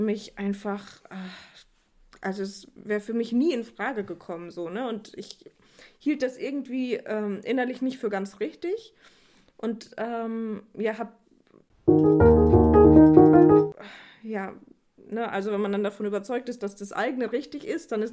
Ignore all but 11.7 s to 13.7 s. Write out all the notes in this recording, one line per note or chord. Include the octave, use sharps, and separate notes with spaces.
D#3 F#4
G#4
D#2 A#4
G#4
D#2 F#4
G#4
D#3
D#4
D#3 F#4
F4
G#4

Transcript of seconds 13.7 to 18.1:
ja, ne, also wenn man dann davon überzeugt ist, dass das eigene richtig ist, dann ist